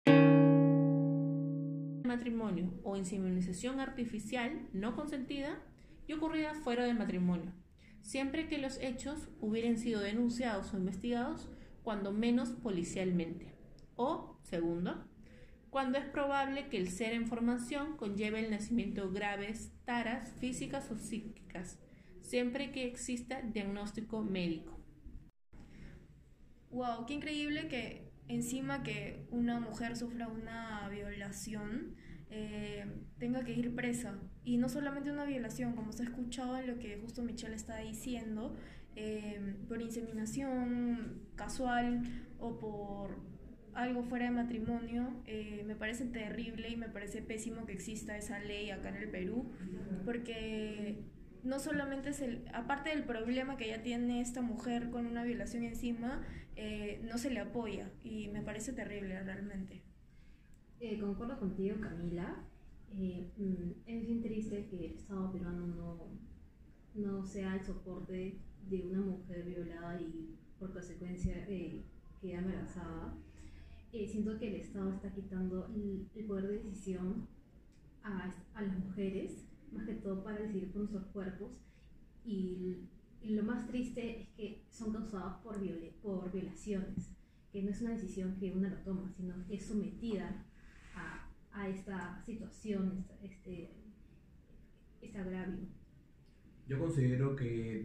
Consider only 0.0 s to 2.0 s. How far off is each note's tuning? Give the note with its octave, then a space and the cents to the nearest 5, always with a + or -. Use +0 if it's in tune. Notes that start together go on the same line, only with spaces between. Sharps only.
D#3 -5 C#4 +0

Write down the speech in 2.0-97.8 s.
matrimonio o inseminación artificial no consentida y ocurrida fuera del matrimonio, siempre que los hechos hubieran sido denunciados o investigados cuando menos policialmente. O, segundo, cuando es probable que el ser en formación conlleve el nacimiento graves taras físicas o psíquicas, siempre que exista diagnóstico médico. Wow, qué increíble que encima que una mujer sufra una violación eh, tenga que ir presa. Y no solamente una violación, como se ha escuchado en lo que justo Michelle está diciendo, eh, por inseminación casual o por algo fuera de matrimonio, eh, me parece terrible y me parece pésimo que exista esa ley acá en el Perú, porque no solamente es el, aparte del problema que ya tiene esta mujer con una violación encima, eh, no se le apoya y me parece terrible realmente. Eh, concuerdo contigo, Camila. Mm, es bien triste que el Estado peruano no, no sea el soporte de una mujer violada y por consecuencia queda embarazada. Eh, siento que el Estado está quitando el, poder de decisión a, las mujeres, más que todo para decidir por nuestros cuerpos. Y, lo más triste es que son causados por, por violaciones, que no es una decisión que una lo toma, sino que es sometida a, a esta situación, este, este agravio. Yo considero que